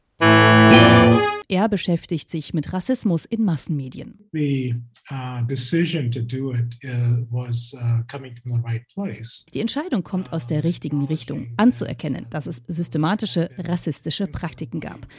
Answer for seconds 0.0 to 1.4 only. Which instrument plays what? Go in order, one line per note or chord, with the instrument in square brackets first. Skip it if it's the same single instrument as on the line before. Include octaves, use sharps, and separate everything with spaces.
[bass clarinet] A2 [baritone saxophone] E3 [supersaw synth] A3
[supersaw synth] F2 D5 [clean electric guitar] A#2 B4 G5
[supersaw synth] G#4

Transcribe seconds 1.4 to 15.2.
Er beschäftigt sich mit Rassismus in Massenmedien. Uh, uh, uh, Die Entscheidung kommt aus der richtigen Richtung, anzuerkennen, dass es systematische rassistische Praktiken gab.